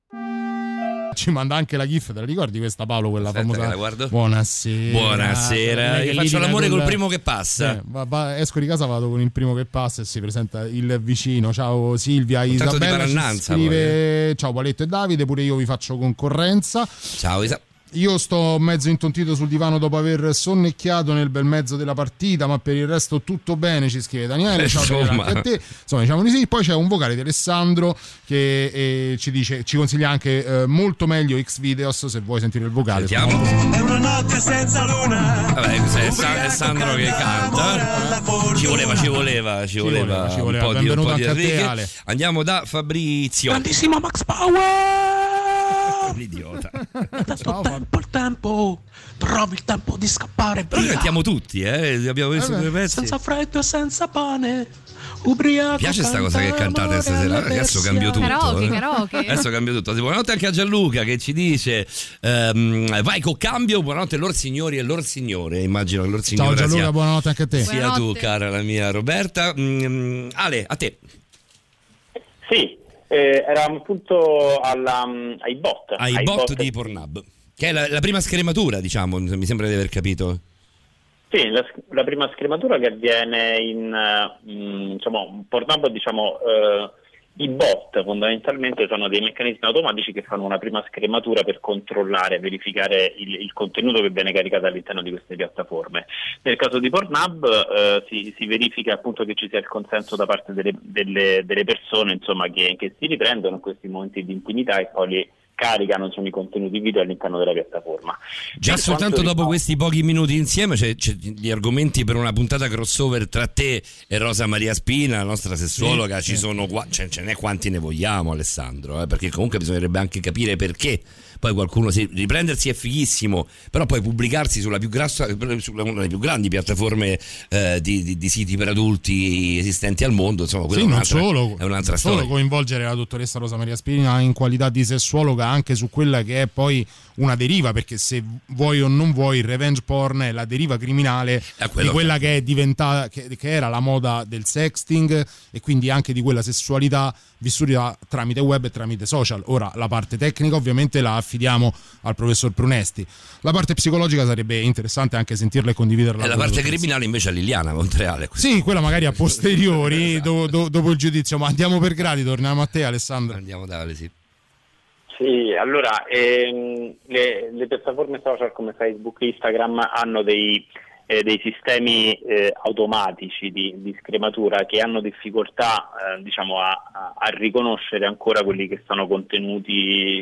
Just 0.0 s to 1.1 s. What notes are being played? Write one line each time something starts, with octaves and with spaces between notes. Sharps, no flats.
A#3 G4
E5 F5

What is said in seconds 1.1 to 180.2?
ci manda anche la GIF, te la ricordi questa Paolo, quella Aspetta famosa? la. Buonasera. Buonasera, che io faccio l'amore col- col primo che passa. Eh, va- va- esco di casa, vado con il primo che passa e si presenta il vicino. Ciao Silvia, Isabella scrive ciao Paletto e Davide, pure io vi faccio concorrenza. Ciao Isa. Io sto mezzo intontito sul divano dopo aver sonnecchiato nel bel mezzo della partita, ma per il resto tutto bene, ci scrive Daniele. Ciao Insomma. A te. Insomma, diciamo di sì. Poi c'è un vocale di Alessandro che eh, ci dice, ci consiglia anche eh, molto meglio X Videos se vuoi sentire il vocale. Sentiamo. È una notte senza luna. Vabbè, è Sa- è Sandro che canta. Ci voleva, ci voleva, ci voleva, voleva, ci voleva. un po' di, un Benvenuto po' di anche a te. Andiamo da Fabrizio. Grandissimo Max Power! L'idiota. Ciao. Tempo, il tempo! Trovi il tempo di scappare Però via! cantiamo tutti, eh? Abbiamo messo Eh due pezzi. Senza freddo e senza pane! Ubriaco! Mi piace sta cosa che cantate stasera. Adesso cambio tutto. Karaoke, eh. karaoke. Adesso cambio tutto. Buonanotte anche a Gianluca che ci dice: ehm, Vai con cambio. Buonanotte, lor signori e lor signore. Immagino che lor Ciao signora Gianluca, sia, buonanotte anche a te. sia tu, Buonanotte. cara la mia Roberta. Mm, Ale, a te. Sì, eh, eravamo appunto alla, mm, ai bot. Ai bot di Pornhub. Che è la, la prima scrematura, diciamo. Mi sembra di aver capito. Sì, la, la prima scrematura che avviene in eh, mm, diciamo, Pornhub, diciamo, eh, i bot fondamentalmente sono dei meccanismi automatici che fanno una prima scrematura per controllare, verificare il, il contenuto che viene caricato all'interno di queste piattaforme. Nel caso di Pornhub eh, si, si verifica appunto che ci sia il consenso da parte delle, delle- delle persone insomma, che, che si riprendono questi momenti di intimità e poi li caricano insomma, i contenuti video all'interno della piattaforma. Già Per soltanto dopo riguarda- questi pochi minuti insieme c'è, c'è gli argomenti per una puntata crossover tra te e Rosa Maria Spina, la nostra sessuologa. Sì, Ci sì. sono qua, ce, ce n'è quanti ne vogliamo, Alessandro, eh, perché comunque bisognerebbe anche capire perché. Poi qualcuno si, riprendersi è fighissimo, però poi pubblicarsi sulla più grassa, sulla una delle più grandi piattaforme eh, di, di- di siti per adulti esistenti al mondo, insomma, Sì, è un'altra, solo, è un'altra non solo storia. coinvolgere la dottoressa Rosa Maria Spina in qualità di sessuologa anche su quella che è poi una deriva, perché se vuoi o non vuoi il revenge porn è la deriva criminale di quella che- che è diventata, che, che era la moda del sexting e quindi anche di quella sessualità vissuta tramite web e tramite social. Ora la parte tecnica ovviamente la affidiamo al professor Prunesti, la parte psicologica sarebbe interessante anche sentirla e condividerla. E la parte criminale invece a Liliana Montreale. Sì, quella magari a posteriori, do- do- dopo il giudizio, ma andiamo per gradi, torniamo a te Alessandro. Andiamo da Ale, sì. Sì, allora ehm, le, le piattaforme social come Facebook e Instagram hanno dei, eh, dei sistemi eh, automatici di, di scrematura che hanno difficoltà eh, diciamo, a, a- riconoscere ancora quelli che sono contenuti,